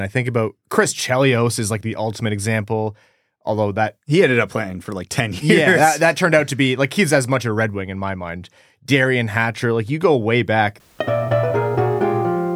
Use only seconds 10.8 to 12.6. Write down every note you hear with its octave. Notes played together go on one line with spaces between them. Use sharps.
D#5
A#2 D5 E5
A#2 D5 E5
B4
A#2 G#4 A#4
A#2 F#4 G#4
G#3 F4 G4
F3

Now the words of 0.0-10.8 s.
I think about Chris Chelios is like the ultimate example. Although that He ended up playing for like 10 years. yeah, that, that turned out to be like he's as much a Red Wing in my mind. Derian Hatcher, like you go way back.